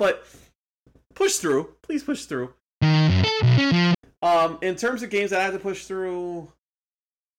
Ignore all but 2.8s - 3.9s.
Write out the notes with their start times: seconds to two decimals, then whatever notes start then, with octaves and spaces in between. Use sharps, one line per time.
2.82 D#3
3.09 F#2
3.24 A4
3.43 B1
3.58 C#4
3.72 F3